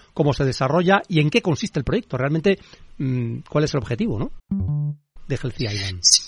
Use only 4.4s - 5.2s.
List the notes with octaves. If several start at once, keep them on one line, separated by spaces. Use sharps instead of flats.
G3
F#2
D3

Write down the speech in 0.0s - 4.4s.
¿Cómo se desarrolla? ¿Y en qué consiste el proyecto? ¿Realmente cuál es el objetivo ¿no?